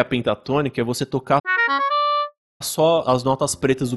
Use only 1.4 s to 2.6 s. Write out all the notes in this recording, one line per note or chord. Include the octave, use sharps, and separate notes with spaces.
F#4
A#4
C#4
C#5
D5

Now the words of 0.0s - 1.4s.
pentatônica é você tocar